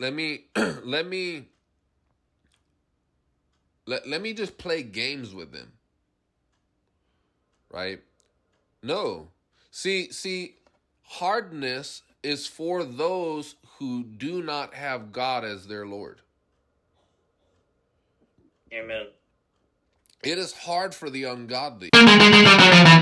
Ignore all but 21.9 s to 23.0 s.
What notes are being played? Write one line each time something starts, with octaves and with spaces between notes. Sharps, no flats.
A#3
G#3
G#3
G#3
G3
F#3
F3
E3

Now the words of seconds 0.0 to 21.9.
let me let me let, let me just play games with him right? No. See, see, hardness is for those who do not have God as their Lord. Amen. It is hard for the ungodly.